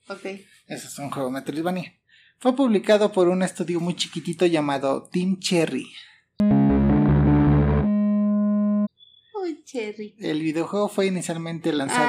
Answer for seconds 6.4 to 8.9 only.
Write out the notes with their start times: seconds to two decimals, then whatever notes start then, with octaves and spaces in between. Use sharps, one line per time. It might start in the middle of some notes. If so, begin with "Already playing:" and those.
Already playing: G#3
6.51 C#3
6.70 C#2
6.89 D3
7.08 D2
7.27 D3
7.47 D2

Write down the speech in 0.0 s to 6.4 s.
Ok. Eso es un juego Metroidvania. Fue publicado por un estudio muy chiquitito llamado Team Cherry.